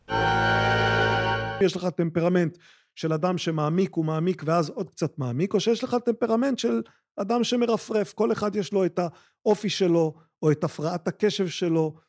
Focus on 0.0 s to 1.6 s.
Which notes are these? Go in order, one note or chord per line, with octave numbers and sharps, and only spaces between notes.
A1 F#4 A#4 C#5 G5 F#6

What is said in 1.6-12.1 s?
יש לך טמפרמנט של אדם שמעמיק ומעמיק ואז עוד קצת מעמיק, או שיש לך טמפרמנט של אדם שמרפרף, כל אחד יש לו את האופי שלו, או את הפרעת הקשב שלו,